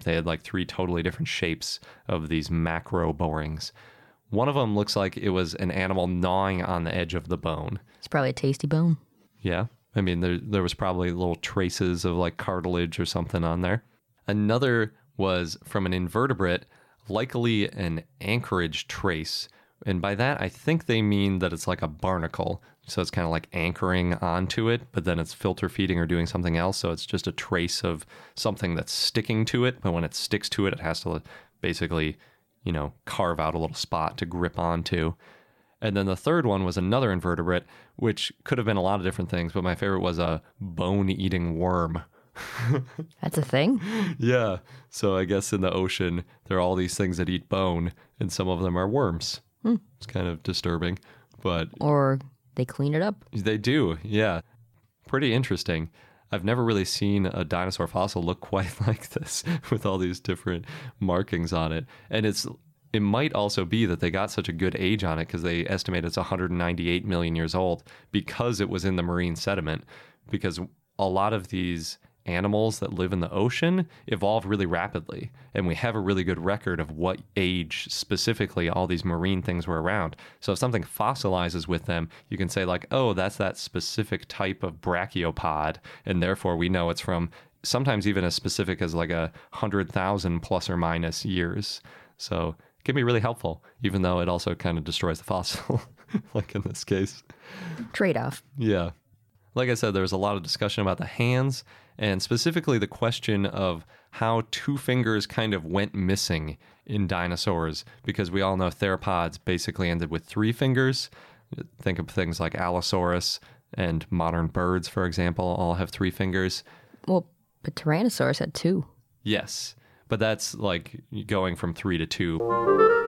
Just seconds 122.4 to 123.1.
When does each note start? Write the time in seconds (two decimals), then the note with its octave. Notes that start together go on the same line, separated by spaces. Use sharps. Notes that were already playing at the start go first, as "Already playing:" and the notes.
Already playing: A#2
122.49 G3 F4
122.66 D2 G4
122.78 A4
122.89 A#4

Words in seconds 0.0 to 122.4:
They had like three totally different shapes of these macro borings. One of them looks like it was an animal gnawing on the edge of the bone. It's probably a tasty bone. Yeah. I mean, there, there was probably little traces of like cartilage or something on there. Another was from an invertebrate, likely an anchorage trace. And by that, I think they mean that it's like a barnacle. So it's kind of like anchoring onto it, but then it's filter feeding or doing something else. So it's just a trace of something that's sticking to it. But when it sticks to it, it has to basically, you know, carve out a little spot to grip onto. And then the third one was another invertebrate, which could have been a lot of different things, but my favorite was a bone eating worm, That's a thing. Yeah. So I guess in the ocean, there are all these things that eat bone, and some of them are worms. Hmm. It's kind of disturbing, but Or they clean it up. they do. Yeah. Pretty interesting. I've never really seen a dinosaur fossil look quite like this with all these different markings on it. And it's it might also be that they got such a good age on it because they estimate it's 198 million years old because it was in the marine sediment. Because a lot of these animals that live in the ocean evolve really rapidly. And we have a really good record of what age specifically all these marine things were around. So if something fossilizes with them, you can say, like, oh, that's that specific type of brachiopod. And therefore we know it's from sometimes even as specific as like a hundred thousand plus or minus years. So it can be really helpful, even though it also kind of destroys the fossil, like in this case. Trade off. Yeah. Like I said, there was a lot of discussion about the hands and specifically the question of how two fingers kind of went missing in dinosaurs because we all know theropods basically ended with three fingers. Think of things like Allosaurus and modern birds, for example, all have three fingers. Well, but Tyrannosaurus had two. Yes, but that's like going from three to two.